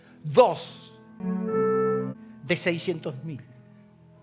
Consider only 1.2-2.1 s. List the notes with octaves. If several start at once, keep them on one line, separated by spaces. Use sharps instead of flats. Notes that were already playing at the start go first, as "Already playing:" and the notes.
Already playing: F#3 A3
C3 G3 C4 A4